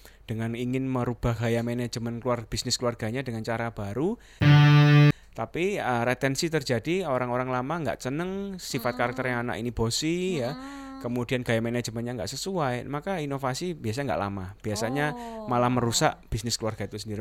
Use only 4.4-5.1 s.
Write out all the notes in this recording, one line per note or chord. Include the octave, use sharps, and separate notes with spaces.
D3